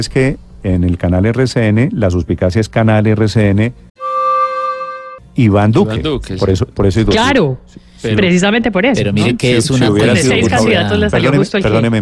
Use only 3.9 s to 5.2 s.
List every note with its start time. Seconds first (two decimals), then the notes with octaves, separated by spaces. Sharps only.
4.01 C5 D6